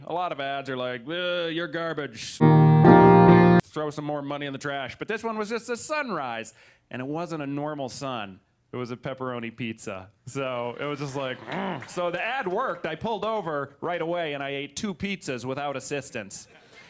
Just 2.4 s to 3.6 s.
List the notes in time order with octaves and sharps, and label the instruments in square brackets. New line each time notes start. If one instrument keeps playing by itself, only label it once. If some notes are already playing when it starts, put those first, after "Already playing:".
Already playing: [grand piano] A#2 A#3 D#4 G4 [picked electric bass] D#3
[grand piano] A#2 A#3 D#4 G4 [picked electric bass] F3
[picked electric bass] F3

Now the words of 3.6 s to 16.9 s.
Throw some more money in the trash." But this one was just a sunrise, and it wasn't a normal sun. It was a pepperoni pizza. So it was just like, mm. so the ad worked. I pulled over right away and I ate two pizzas without assistance.